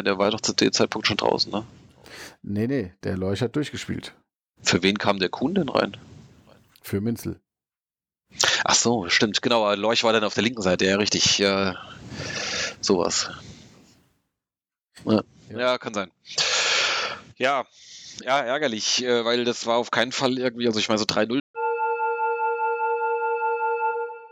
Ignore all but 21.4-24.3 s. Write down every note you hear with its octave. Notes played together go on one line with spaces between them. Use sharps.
A#4 A5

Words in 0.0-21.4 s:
Der war doch zu dem Zeitpunkt schon draußen, ne? Nee, nee, der Leuch hat durchgespielt. Für wen kam der Kuhn denn rein? Für Minzel. Ach so, stimmt, genau. Leuch war dann auf der linken Seite, ja, richtig. Ja, sowas. Ja, ja kann sein. Ja, ja, ärgerlich, äh, weil das war auf keinen Fall irgendwie, also ich meine, so 3-0,